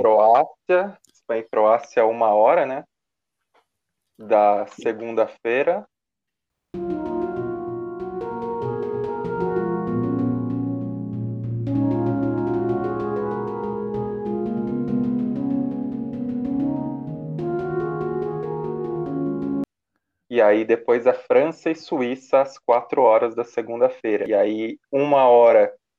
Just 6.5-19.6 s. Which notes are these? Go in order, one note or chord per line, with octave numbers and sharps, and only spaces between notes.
F#3 F4
D#4
A#3 F4
F#4
B2 F4
B2
F#3 F#4
A#4
A#3
A#4
B2 G#4
G#4
B2
A#4
F3 A#4
F#4
G#3 F4
A#2 B3
C#4
A#2 B3
F3 C#4
G#3
A#2
A#2
C#4
G#3 D#4
F4
B2 C#4
D#4
G#3 F4
F#4
F4
B2 F#4
G#4
G#3 G#4
B4
B2 A#4
A#4
G#3 G#4
B2 G#4
G#3 F4
A#3
C#3
B3
G#3 B3
B3
C#3 B3
C#4
G#3 B3
B3
C#3
A#3
G#3 B3
B3
C#3 C#4
D#4
A#3
D#3
A#3 F4
F#4
D#3
G#4
A#3 F#4
G#4
D#3
A#4
A#3 F#4
F4
D#3
C#4
G#3
C#4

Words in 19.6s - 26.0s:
E aí depois a França e Suíça às quatro horas da segunda-feira. E aí, uma hora